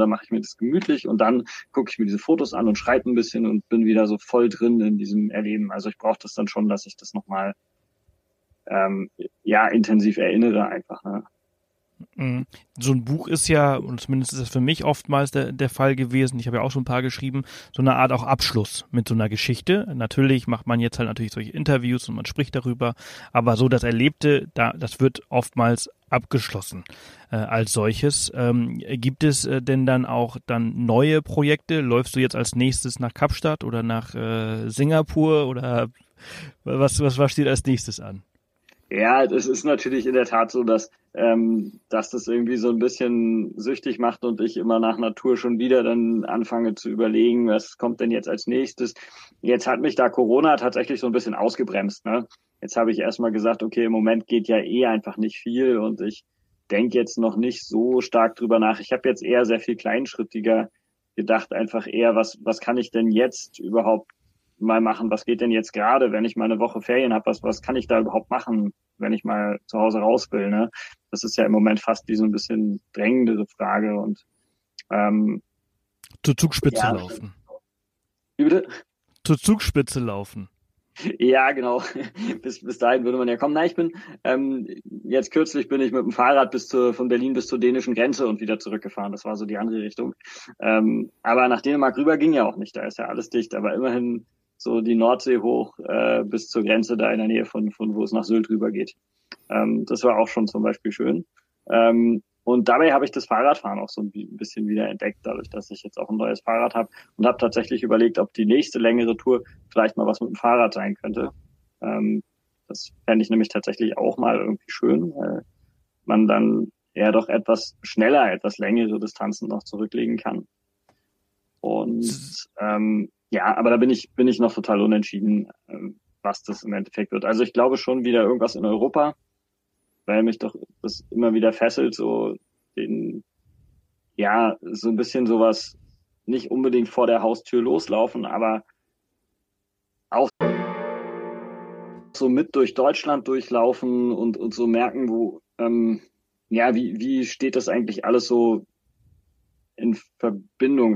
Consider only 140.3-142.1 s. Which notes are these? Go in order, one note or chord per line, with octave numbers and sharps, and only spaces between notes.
F3 F#3 A#3 G#4 A4 D5